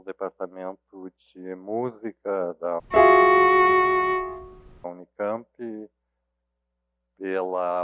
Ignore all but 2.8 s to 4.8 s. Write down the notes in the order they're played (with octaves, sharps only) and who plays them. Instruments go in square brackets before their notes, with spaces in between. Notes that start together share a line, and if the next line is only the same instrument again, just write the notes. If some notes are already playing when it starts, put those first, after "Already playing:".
[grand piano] F4 G#4 E5 [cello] F#4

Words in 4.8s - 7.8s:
Unicamp, pela